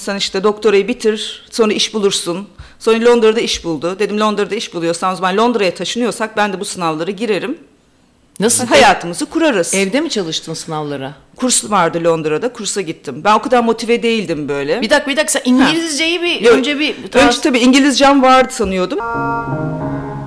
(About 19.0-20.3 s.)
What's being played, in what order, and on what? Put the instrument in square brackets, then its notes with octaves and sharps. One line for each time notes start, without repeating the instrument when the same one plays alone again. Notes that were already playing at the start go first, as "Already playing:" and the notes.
Already playing: [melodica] A#3
[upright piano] C#2
C3 D#3
[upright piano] C#2 [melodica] G#3
[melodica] G#3